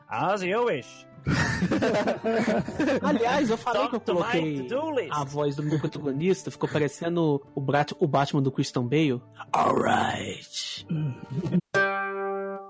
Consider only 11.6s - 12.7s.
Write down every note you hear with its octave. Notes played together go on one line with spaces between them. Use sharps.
G3